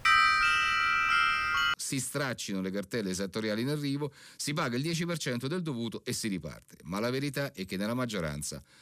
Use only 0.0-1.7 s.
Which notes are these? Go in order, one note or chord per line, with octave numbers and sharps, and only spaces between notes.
D#6 E6 G6 A#6 B6 D7
F6 E7 F#7
E6 F6 C7 D7
C#6 F#7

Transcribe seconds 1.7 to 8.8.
Si straccino le cartelle esattoriali in arrivo, si paga il 10% del dovuto e si riparte. Ma la verità è che nella maggioranza